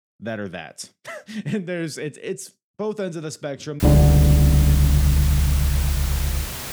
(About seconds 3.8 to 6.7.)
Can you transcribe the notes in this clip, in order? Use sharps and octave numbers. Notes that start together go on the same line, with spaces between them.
D#1 C#2 D3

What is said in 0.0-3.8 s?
that are that. and there's it's it's both ends of the spectrum.